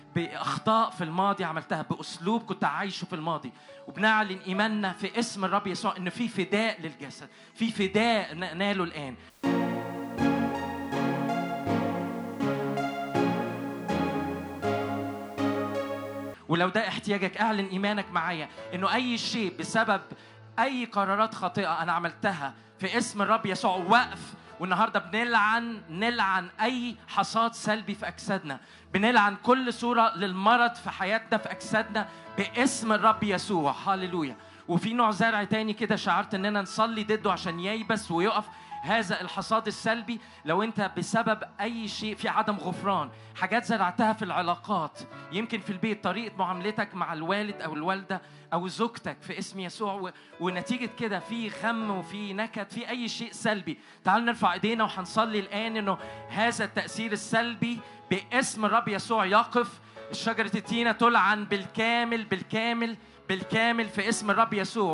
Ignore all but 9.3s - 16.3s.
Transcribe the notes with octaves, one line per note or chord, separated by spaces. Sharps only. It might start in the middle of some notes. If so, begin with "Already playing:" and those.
A#2 F3 A#3 C#4 A#5
F2 C#3 A#3 C#4 G#5
A#5
C#3 F3 A#3 C#4 G#5
F5
G#2 F3 A#3 C#4
C#3 G#3 C#4
F5
A#2 F3 G#3 C#4 G#5
F2 D#3 G#3 C#4 G#5
G#2 G#3 C#4 F5
G#2 G#3 C#4 D#5
C#5